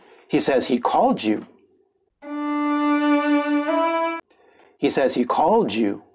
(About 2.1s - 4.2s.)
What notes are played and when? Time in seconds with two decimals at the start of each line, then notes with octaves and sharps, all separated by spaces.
2.27 D4
3.69 E4